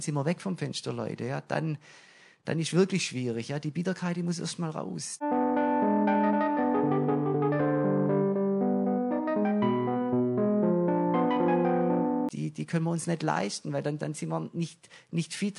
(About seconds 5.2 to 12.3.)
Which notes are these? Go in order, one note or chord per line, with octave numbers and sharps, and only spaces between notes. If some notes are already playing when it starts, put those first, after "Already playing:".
Already playing: D4
B3
D4
G#3
D4 G5
D#5
D4
D#5
B3 D5
G#4
D3
G4
D3 G#4
G4
D3
G#4
D5
D3 C5
G3
G3
G3
B3
B3
D#4 D5
D#5
G#3
G5
B2 B5
B3
B2
G#3
F3
D4
B3 C6
B5
F3
G#5
B3 G5
D4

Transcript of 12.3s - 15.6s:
Die, die können wir uns nicht leisten, weil dann, dann sind wir nicht, nicht fit,